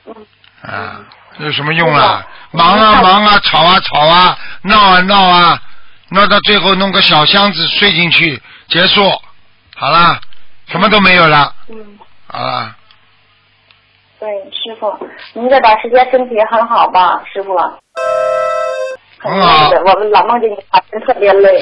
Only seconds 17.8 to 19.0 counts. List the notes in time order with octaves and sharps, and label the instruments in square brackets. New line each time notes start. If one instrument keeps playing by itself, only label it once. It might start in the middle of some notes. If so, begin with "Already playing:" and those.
[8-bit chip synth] C5 [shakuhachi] D#5 [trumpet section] E5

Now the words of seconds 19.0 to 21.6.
很很好，我们老梦见你法身特别累。